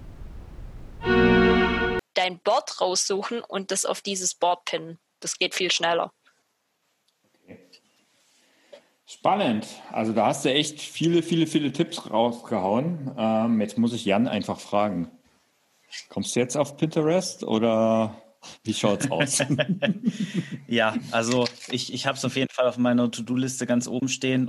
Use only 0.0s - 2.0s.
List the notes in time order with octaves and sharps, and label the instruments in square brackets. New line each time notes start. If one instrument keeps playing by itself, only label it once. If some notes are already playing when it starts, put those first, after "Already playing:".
[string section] B1 [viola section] A#3 F#4 A#4